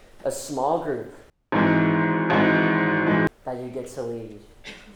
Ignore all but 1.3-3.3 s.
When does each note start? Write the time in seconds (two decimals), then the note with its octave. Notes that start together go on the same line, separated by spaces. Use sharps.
1.52 G#1 G#2 E3 G#3
2.30 G#1 G#2 E3 G#3
3.06 E3 G#3